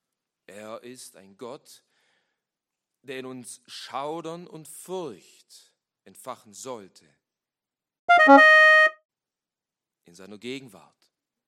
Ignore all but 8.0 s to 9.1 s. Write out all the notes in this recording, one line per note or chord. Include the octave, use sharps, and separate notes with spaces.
F5
D#5
C#4
D#5